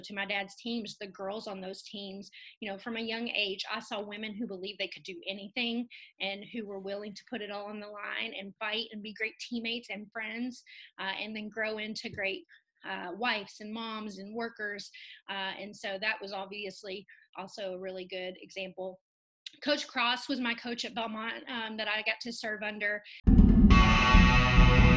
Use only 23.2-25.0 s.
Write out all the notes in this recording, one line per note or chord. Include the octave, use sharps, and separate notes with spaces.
C4
B3
A3
G3
B2 F3
A2
B2
F3
E3
E3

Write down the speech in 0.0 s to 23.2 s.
to my dad's teams, the girls on those teams, you know, from a young age, I saw women who believed they could do anything and who were willing to put it all on the line and fight and be great teammates and friends uh, and then grow into great uh, wives and moms and workers. Uh, and so that was obviously also a really good example. Coach Cross was my coach at Belmont um, that I got to serve under,